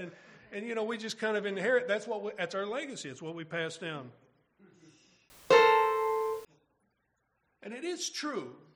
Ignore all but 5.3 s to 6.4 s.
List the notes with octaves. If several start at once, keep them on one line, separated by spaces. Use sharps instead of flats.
A4 A#4 C5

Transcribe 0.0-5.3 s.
And, and you know, we just kind of inherit. That's what we, that's our legacy. It's what we pass down.